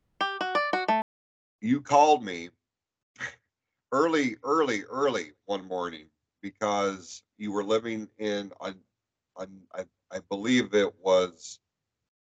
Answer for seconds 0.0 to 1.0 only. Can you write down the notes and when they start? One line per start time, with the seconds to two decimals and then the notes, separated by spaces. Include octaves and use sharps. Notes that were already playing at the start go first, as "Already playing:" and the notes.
0.21 G4
0.41 F#4
0.55 D5
0.73 F#4
0.88 A3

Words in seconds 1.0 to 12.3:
you called me early, early, early one morning because you were living in a, a I, I believe it was